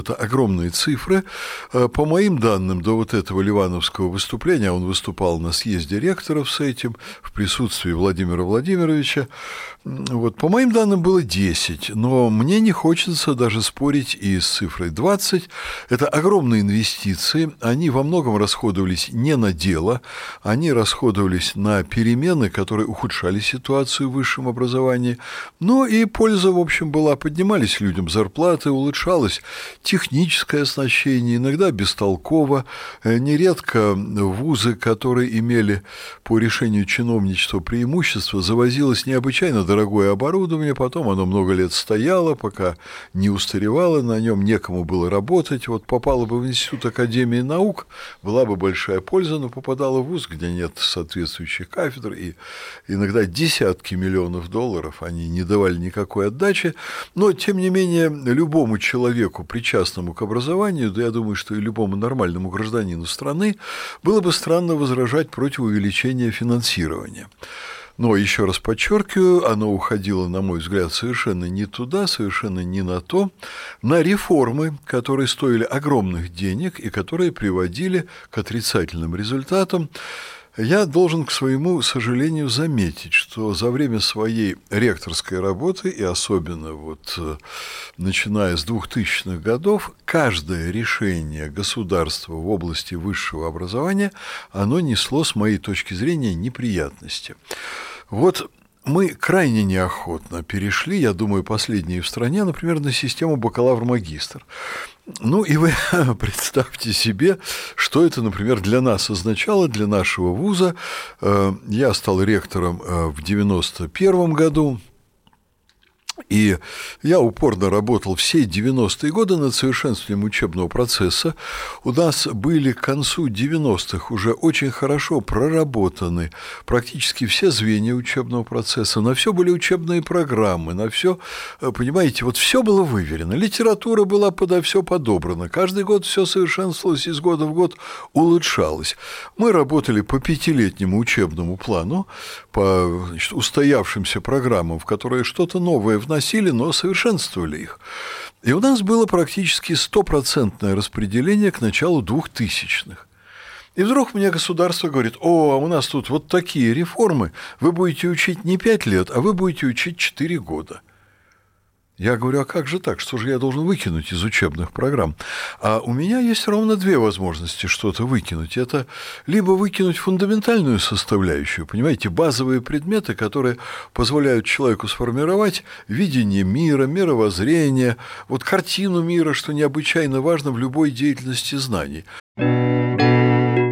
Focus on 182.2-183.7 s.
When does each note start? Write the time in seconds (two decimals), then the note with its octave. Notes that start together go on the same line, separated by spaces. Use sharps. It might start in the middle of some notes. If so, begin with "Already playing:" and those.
182.39 B2 D4 B4 D5
182.98 B2 D4 A4 F#5
183.57 F#4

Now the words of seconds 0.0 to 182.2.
это огромные цифры. Э, по моим данным, до вот этого ливановского выступления, он выступал на съезде ректоров с этим, в присутствии Владимира Владимировича, вот, по моим данным было 10, но мне не хочется даже спорить и с цифрой 20. Это огромные инвестиции, они во многом расходовались не на дело, они расходовались на перемены, которые ухудшали ситуацию в высшем образовании, ну и польза, в общем, была. Поднимались людям зарплаты, улучшалось техническое оснащение, иногда бестолково. Э, нередко вузы, которые имели по решению чиновничества преимущество, завозилось необычайно дорогое оборудование, потом оно много лет стояло, пока не устаревало, на нем некому было работать. Вот попало бы в Институт Академии наук, была бы большая польза, но попадала в вуз, где нет соответствующих кафедр, и иногда десятки миллионов долларов они не давали никакой отдачи, но, тем не менее, любому человеку, причастному к образованию, да я думаю, что и любому нормальному гражданину страны, было бы странно возражать против увеличения финансирования. Но еще раз подчеркиваю, оно уходило, на мой взгляд, совершенно не туда, совершенно не на то, на реформы, которые стоили огромных денег и которые приводили к отрицательным результатам. Я должен, к своему сожалению, заметить, что за время своей ректорской работы, и особенно вот э, начиная с 2000-х годов, каждое решение государства в области высшего образования, оно несло, с моей точки зрения, неприятности. Вот мы крайне неохотно перешли, я думаю, последние в стране, например, на систему бакалавр-магистр. Ну и вы представьте себе, что это, например, для нас означало, для нашего вуза. Э, я стал ректором э, в 1991 году, и я упорно работал все 90-е годы над совершенствованием учебного процесса. У нас были к концу 90-х уже очень хорошо проработаны практически все звенья учебного процесса. На все были учебные программы, на все, э, понимаете, вот все было выверено. Литература была подо все подобрана. Каждый год все совершенствовалось, из года в год улучшалось. Мы работали по пятилетнему учебному плану, по значит, устоявшимся программам, в которые что-то новое вносили, но совершенствовали их. И у нас было практически стопроцентное распределение к началу двухтысячных. И вдруг мне государство говорит, о, а у нас тут вот такие реформы, вы будете учить не пять лет, а вы будете учить четыре года. Я говорю, а как же так? Что же я должен выкинуть из учебных программ? А у меня есть ровно две возможности что-то выкинуть. Это либо выкинуть фундаментальную составляющую, понимаете, базовые предметы, которые позволяют человеку сформировать видение мира, мировоззрение, вот картину мира, что необычайно важно в любой деятельности знаний.